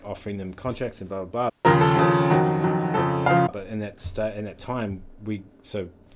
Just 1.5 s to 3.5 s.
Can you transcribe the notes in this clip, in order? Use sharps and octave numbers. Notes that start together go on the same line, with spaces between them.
D#2 C#3 F3 A#4
A4
D#2 C#3 F3
F2 D#3 F#3 F#4
F2 D#3 F#3
F2 C#3 F3 A4
C#3 F3 F5